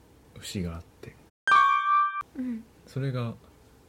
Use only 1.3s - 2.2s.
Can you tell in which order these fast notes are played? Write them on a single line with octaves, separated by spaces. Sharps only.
G6 D6 C#6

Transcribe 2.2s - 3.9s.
うん。それが